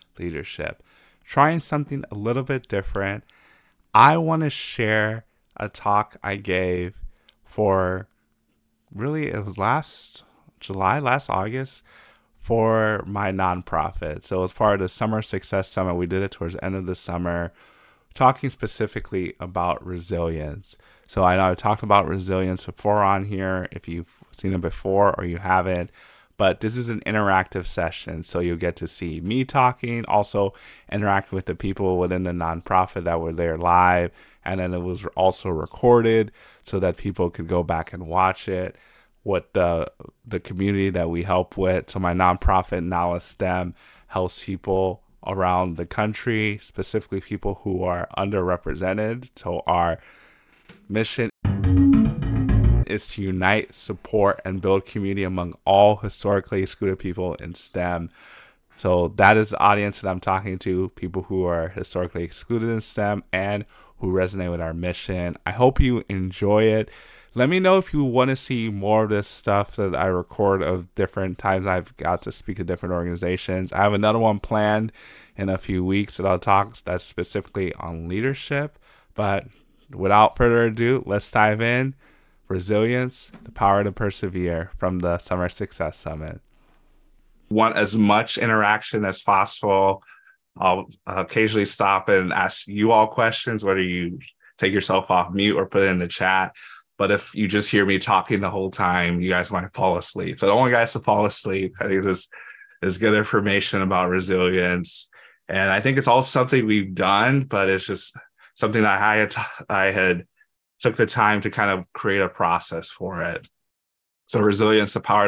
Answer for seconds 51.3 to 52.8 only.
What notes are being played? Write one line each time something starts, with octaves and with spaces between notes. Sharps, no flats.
G2
F#2
C#4
A3
E3
A1
C4
G#1
A#1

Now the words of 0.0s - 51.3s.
Leadership. Trying something a little bit different. I want to share a talk I gave for really, it was last July, last August for my nonprofit. So it was part of the Summer Success Summit. We did it towards the end of the summer, talking specifically about resilience. So I know I've talked about resilience before on here. If you've seen it before or you haven't, but this is an interactive session. So you'll get to see me talking, also interacting with the people within the nonprofit that were there live. And then it was also recorded so that people could go back and watch it. What the the community that we help with. So my nonprofit Nala STEM helps people around the country, specifically people who are underrepresented. So our mission